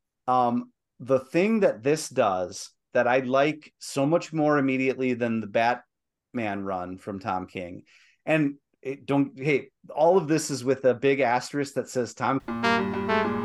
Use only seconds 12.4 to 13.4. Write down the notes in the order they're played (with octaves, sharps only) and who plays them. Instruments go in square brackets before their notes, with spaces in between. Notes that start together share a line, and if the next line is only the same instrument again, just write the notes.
[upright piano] A#2
[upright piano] G2 [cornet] A#3
[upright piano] G2
G2
[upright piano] G#3 [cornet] A3
[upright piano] A#2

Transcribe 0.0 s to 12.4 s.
Um, the thing that this does that I like so much more immediately than the Batman run from Tom King, and it don't hey all of this is with a big asterisk that says Tom